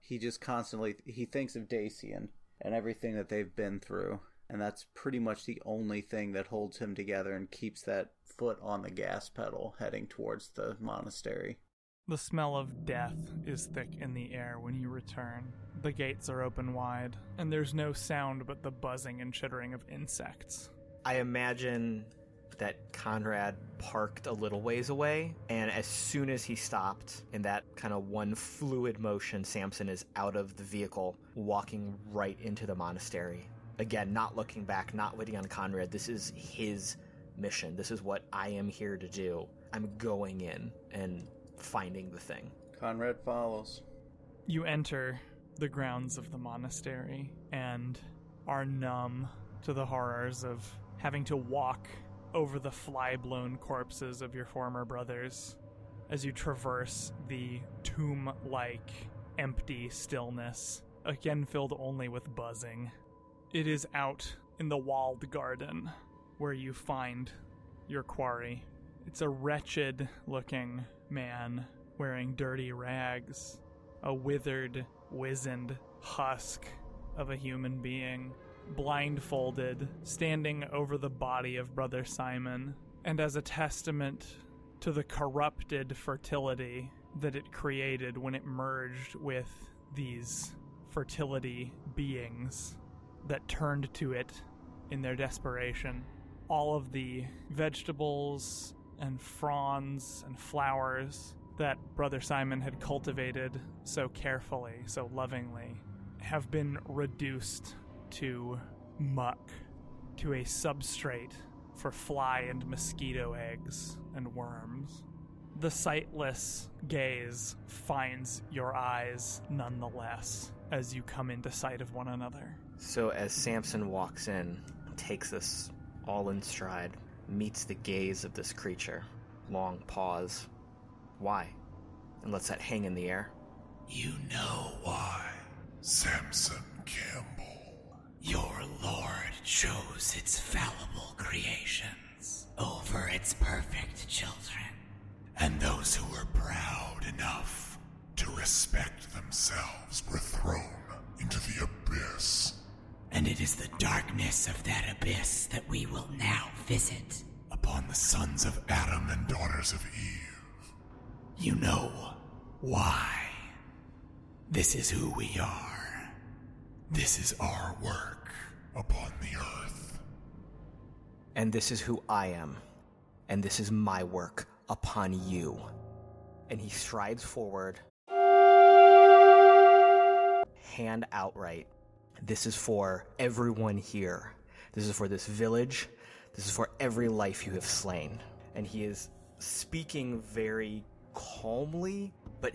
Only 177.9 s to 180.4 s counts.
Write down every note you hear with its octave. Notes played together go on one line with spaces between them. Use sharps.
G4 F5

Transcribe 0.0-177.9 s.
he just constantly he thinks of Dacian and everything that they've been through, and that's pretty much the only thing that holds him together and keeps that foot on the gas pedal heading towards the monastery. The smell of death is thick in the air when you return. The gates are open wide, and there's no sound but the buzzing and chittering of insects. I imagine that Conrad parked a little ways away, and as soon as he stopped in that kind of one fluid motion, Samson is out of the vehicle, walking right into the monastery. Again, not looking back, not waiting on Conrad. This is his mission. This is what I am here to do. I'm going in and finding the thing. Conrad follows. You enter the grounds of the monastery and are numb to the horrors of having to walk over the fly blown corpses of your former brothers as you traverse the tomb like empty stillness, again filled only with buzzing. It is out in the walled garden where you find your quarry. It's a wretched looking man wearing dirty rags, a withered, wizened husk of a human being, blindfolded, standing over the body of Brother Simon. And as a testament to the corrupted fertility that it created when it merged with these fertility beings that turned to it in their desperation, all of the vegetables and fronds and flowers that Brother Simon had cultivated so carefully, so lovingly, have been reduced to muck, to a substrate for fly and mosquito eggs and worms. The sightless gaze finds your eyes nonetheless as you come into sight of one another. So as Samson walks in, takes this all in stride, meets the gaze of this creature, long pause. Why? And lets that hang in the air. You know why, Samson Campbell. Your Lord chose its fallible creations over its perfect children. And those who were proud enough to respect themselves were thrown into the abyss. And it is the darkness of that abyss that we will now visit upon the sons of Adam and daughters of Eve. You know why. This is who we are. This is our work upon the earth. And this is who I am. And this is my work upon you. And he strides forward,